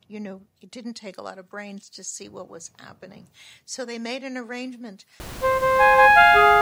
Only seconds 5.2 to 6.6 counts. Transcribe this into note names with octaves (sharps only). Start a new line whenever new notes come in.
C5
C5
G#5
G#5
F5
G#4